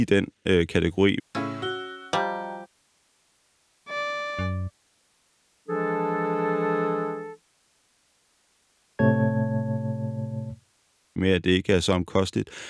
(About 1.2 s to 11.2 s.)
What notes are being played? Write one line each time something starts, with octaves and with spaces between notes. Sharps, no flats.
A2 C#3 C#4 E4 E6
F#4 E6 F#6 G7
F3 G3 G4 D#5 G5 A#5
D5
F#2
E3 F3 G#3 D4 G#4 A4
A2 C3 A3 C#5 A5 G#6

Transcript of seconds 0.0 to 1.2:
i den øh, kategori